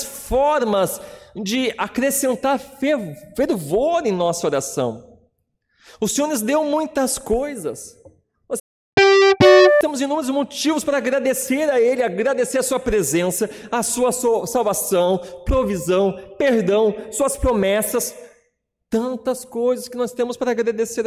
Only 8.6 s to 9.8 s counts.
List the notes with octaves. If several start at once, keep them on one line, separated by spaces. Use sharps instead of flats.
G4
F#4 D5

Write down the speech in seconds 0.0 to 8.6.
formas de acrescentar fervor em nossa oração. O Senhor nos deu muitas coisas. Nós